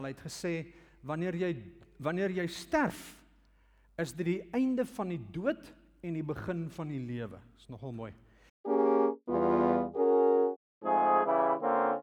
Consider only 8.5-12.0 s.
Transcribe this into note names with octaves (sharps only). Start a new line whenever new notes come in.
A#3 C#4 G4 G#4
E2 G3 B3 F4
C#4 F#4 G#4 A#4
F2 G#2 A3 G#4
C#3 E3 G3 E4
D3 A#3 C4 C#4 F4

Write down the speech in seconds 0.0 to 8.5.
Hy het gesê wanneer jy wanneer jy sterf is dit die einde van die dood en die begin van die lewe. Is nogal mooi.